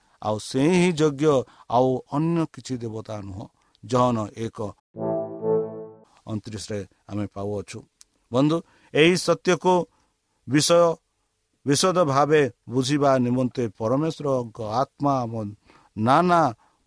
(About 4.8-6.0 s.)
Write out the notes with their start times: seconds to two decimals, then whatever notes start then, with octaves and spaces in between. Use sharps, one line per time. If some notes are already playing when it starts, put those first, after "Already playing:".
4.96 A2 E3 A3 E4 G4
5.40 A2 E3 A3